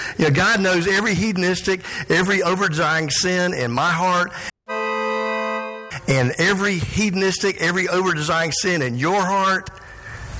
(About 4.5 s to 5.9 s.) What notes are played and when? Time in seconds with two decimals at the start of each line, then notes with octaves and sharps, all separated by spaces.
4.69 A3 C5 B5 D#6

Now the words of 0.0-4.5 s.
You know, God knows every hedonistic, every over-desiring sin in my heart,